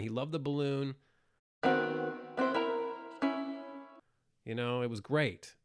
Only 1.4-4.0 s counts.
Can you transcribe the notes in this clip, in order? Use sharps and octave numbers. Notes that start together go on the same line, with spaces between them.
D#3 B3 C4 F#4
B3 C4 E4 C5
E4 A#4 A#5
C#4 E4